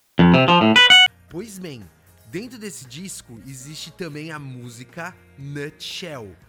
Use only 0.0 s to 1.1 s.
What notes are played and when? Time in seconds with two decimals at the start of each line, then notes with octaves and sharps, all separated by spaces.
0.19 F2
0.34 C3
0.48 F3
0.61 A2
0.76 B4
0.90 F#5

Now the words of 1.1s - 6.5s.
Pois bem, dentro desse disco existe também a música Nutshell.